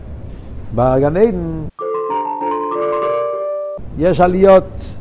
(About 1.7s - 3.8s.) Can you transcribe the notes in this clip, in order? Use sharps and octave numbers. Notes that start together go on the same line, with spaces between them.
F4 A4 C5 D6
C6
D4 G4 C5 A#5
A5
D4 F4 A4 C5 A#5
C6
F4 A4 D5 D6
D6
C6
G4 A#4 D5 D6
G4 D5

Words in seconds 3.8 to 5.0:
יש עליות,